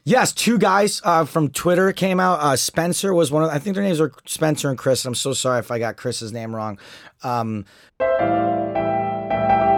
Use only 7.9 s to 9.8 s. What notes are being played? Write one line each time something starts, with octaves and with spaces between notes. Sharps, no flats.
C5 E5
A2 E3 G3 D5 F5
A2 E3 G3 E5 G5
A2 E3 G3 E5 G5
E5 G5
G4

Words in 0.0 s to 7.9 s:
Yes, two guys uh, from Twitter came out. Uh, Spencer was one of. I think their names are Spencer and Chris. I'm so sorry if I got Chris's name wrong. Um,